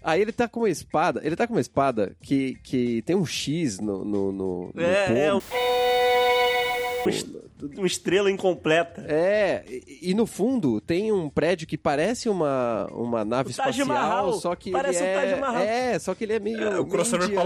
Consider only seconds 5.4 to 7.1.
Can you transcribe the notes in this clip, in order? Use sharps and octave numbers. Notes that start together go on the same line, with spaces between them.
B4 F#5